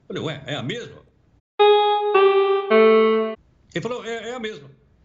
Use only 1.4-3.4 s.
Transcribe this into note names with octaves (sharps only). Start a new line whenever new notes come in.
G#4
G4
A3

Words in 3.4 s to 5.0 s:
Ele falou: é, é a mesma.